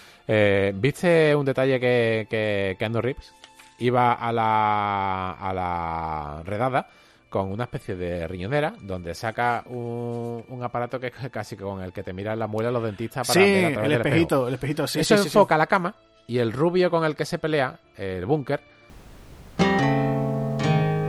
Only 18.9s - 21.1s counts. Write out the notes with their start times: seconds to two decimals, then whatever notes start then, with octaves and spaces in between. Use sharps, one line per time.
19.59 F2 G3 C4 A#5
19.79 C#3 A3
20.59 G#2 D#3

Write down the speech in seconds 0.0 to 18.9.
eh, ¿viste un detalle que, que, que Ando Reeves iba a la, a la redada con una especie de riñonera donde saca un, un aparato que es casi con el que te miran la muela los dentistas para sí, ver a través el del espejito, el espejito, sí, Eso sí, enfoca la cama y el rubio con el que se pelea, el búnker,